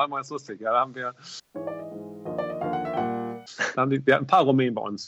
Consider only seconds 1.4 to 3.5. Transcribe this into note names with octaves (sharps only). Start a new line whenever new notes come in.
G#2 E3 G#3 C#5
D5
D#5
G#2 E3 G#3
D#2 D3 F3 A#3 D#5
D5
D#5
D#2 D3 F3 A#3 F5
F#5
E5
G5
A#2 G3 A#3 F#5